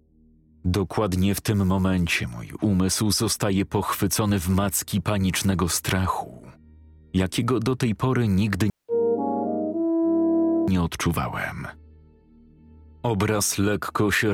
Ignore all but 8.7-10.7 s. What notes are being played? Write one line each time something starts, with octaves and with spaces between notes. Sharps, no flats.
G#2 G3 A#3 A#4
C#4
D#4
E4
G2 G3 A#3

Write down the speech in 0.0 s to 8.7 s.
Dokładnie w tym momencie mój umysł zostaje pochwycony w macki panicznego strachu, jakiego do tej pory nigdy